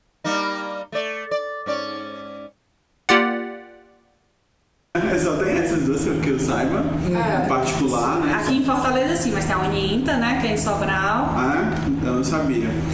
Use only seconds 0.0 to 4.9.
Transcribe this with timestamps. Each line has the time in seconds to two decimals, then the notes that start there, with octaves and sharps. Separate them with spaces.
0.24 G3 A#3 D#4
0.92 A3 D5
1.31 D5
1.66 G#2 C#4 D5
3.09 A#3 F4 G4 D5 F#5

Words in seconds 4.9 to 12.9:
só tem essas duas que eu saiba. É. Particular, né? Aqui em Fortaleza sim, mas tem a Uninta, né, que é em Sobral. Ah, então eu sabia.